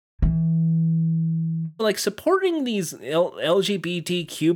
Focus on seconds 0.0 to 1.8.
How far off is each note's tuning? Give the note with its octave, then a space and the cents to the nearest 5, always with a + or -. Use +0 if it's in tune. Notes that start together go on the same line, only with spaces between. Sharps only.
E3 -15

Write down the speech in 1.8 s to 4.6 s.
like supporting these L- LGBTQ